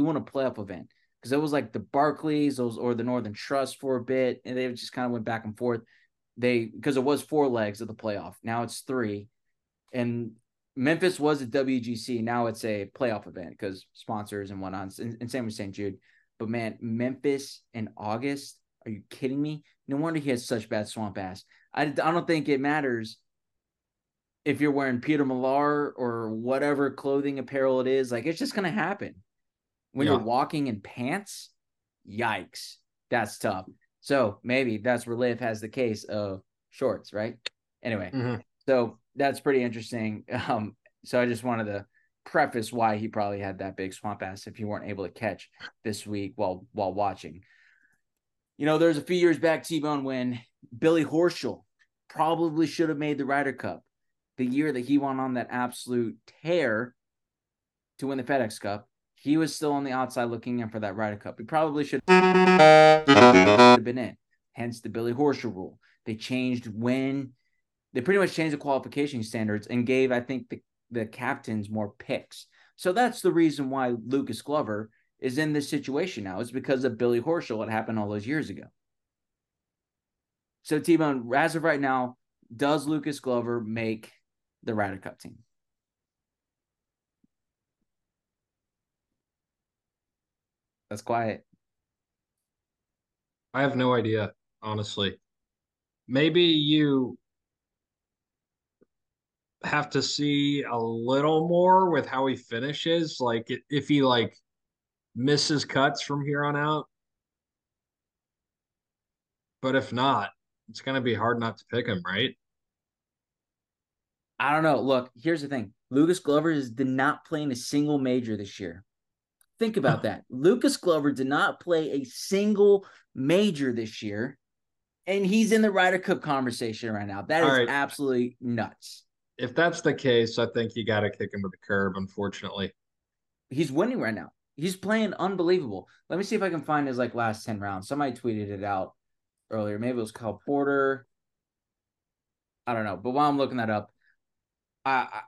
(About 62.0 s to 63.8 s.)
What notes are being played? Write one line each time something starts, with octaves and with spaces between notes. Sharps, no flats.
F#3
F#3
F#3
F#3
D#3
C#3
G#2
B2
F#2
G#2
B2